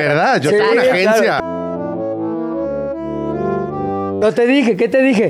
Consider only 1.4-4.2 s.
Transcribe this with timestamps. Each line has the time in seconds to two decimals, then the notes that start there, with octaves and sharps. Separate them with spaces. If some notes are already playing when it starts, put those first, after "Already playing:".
Already playing: F2 E4
1.72 A2 D4
1.92 C#4
2.11 E3 A3
2.32 A#3
2.50 D2 C#4
2.90 D2 E4
3.28 G2 F4
3.68 G2 G4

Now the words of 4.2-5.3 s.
yo te dije, ¿qué te dije?